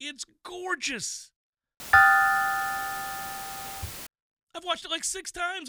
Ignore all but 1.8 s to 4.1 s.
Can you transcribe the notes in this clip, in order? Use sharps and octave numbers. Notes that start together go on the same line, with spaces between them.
G5 D#6 F6 F#6 A6